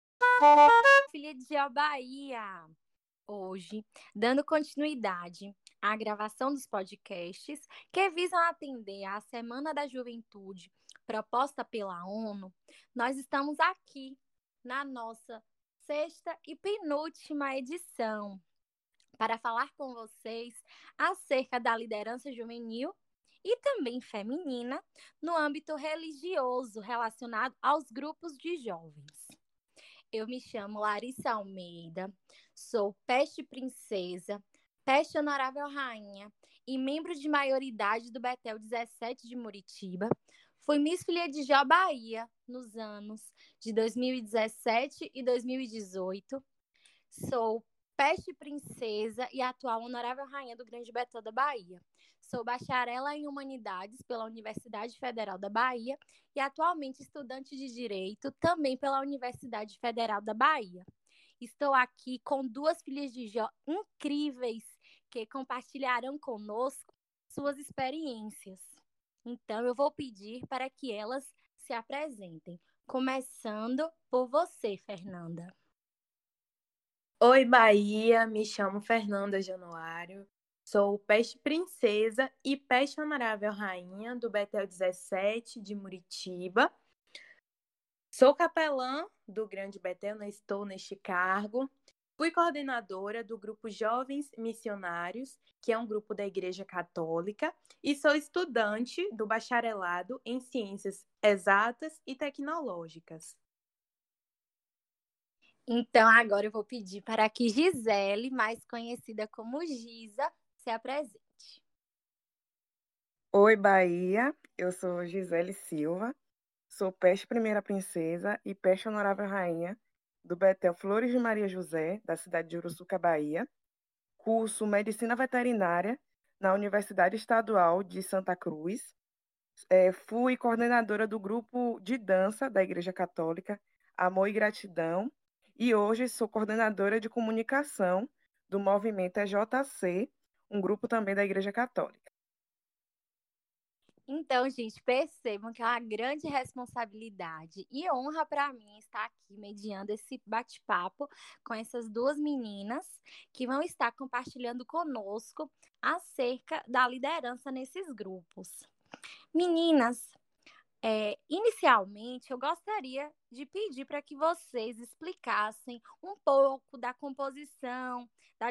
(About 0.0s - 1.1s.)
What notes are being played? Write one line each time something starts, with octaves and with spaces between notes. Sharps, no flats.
B4
D4
D4
A#4
C#5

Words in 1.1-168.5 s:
filha de Geo Bahia! Hoje, dando continuidade à gravação dos podcasts que visam atender à Semana da Juventude proposta pela ONU, nós estamos aqui na nossa sexta e penúltima edição para falar com vocês acerca da liderança juvenil e também feminina no âmbito religioso relacionado aos grupos de jovens. Eu me chamo Larissa Almeida, sou peste princesa, peste honorável rainha e membro de maioridade do Betel 17 de Muritiba. Fui Miss Filha de Jó Bahia nos anos de 2017 e 2018. Sou peste princesa e atual honorável rainha do Grande Betão da Bahia. Sou bacharela em Humanidades pela Universidade Federal da Bahia e atualmente estudante de Direito também pela Universidade Federal da Bahia. Estou aqui com duas filhas de Jó incríveis que compartilharão conosco suas experiências. Então, eu vou pedir para que elas se apresentem, começando por você, Fernanda. Oi, Bahia, me chamo Fernanda Januário, sou peste princesa e peste honorável rainha do Betel 17 de Muritiba. Sou capelã do Grande Betel, não estou neste cargo. Fui coordenadora do grupo Jovens Missionários, que é um grupo da Igreja Católica, e sou estudante do bacharelado em Ciências Exatas e Tecnológicas. Então, agora eu vou pedir para que Gisele, mais conhecida como Giza, se apresente. Oi, Bahia. Eu sou Gisele Silva. Sou peste primeira princesa e peste honorável rainha do Betel Flores de Maria José, da cidade de Uruçuca, Bahia. Curso Medicina Veterinária na Universidade Estadual de Santa Cruz. É, fui coordenadora do grupo de dança da Igreja Católica Amor e Gratidão e hoje sou coordenadora de comunicação do movimento EJC, um grupo também da Igreja Católica. Então, gente, percebam que é uma grande responsabilidade e honra para mim estar aqui mediando esse bate-papo com essas duas meninas que vão estar compartilhando conosco acerca da liderança nesses grupos. Meninas, é, inicialmente, eu gostaria de pedir para que vocês explicassem um pouco da composição, da